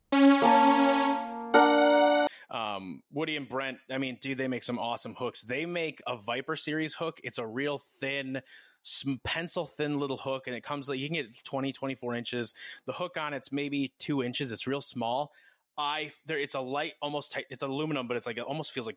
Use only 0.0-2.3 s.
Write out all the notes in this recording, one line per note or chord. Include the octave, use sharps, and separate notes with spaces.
C#4
A#3 A5
D4 A#4 F#5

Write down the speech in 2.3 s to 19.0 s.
um, Woody and Brent. I mean, dude, they make some awesome hooks. They make a Viper series hook. It's a real thin, pencil thin little hook, and it comes like you can get 20, 24 inches. The hook on it's maybe two inches. It's real small. I there it's a light almost it's aluminum but it's like it almost feels like